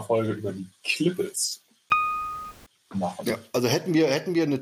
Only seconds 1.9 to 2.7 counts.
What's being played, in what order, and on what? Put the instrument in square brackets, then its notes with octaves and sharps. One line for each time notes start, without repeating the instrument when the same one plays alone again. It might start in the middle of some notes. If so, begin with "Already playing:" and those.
[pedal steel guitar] D#6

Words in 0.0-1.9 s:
Folge über die Clippets